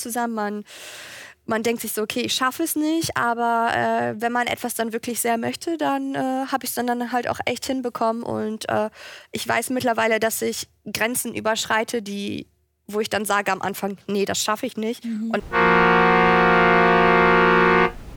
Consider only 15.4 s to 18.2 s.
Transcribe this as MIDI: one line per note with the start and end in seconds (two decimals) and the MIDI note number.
15.52 17.85 53
15.52 17.85 58
15.52 17.85 66